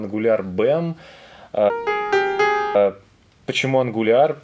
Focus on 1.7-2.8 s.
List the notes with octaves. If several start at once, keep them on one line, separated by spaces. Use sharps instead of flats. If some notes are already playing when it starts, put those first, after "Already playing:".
Already playing: A#4
G#4
G4
G#4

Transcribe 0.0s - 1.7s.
Angular BEM.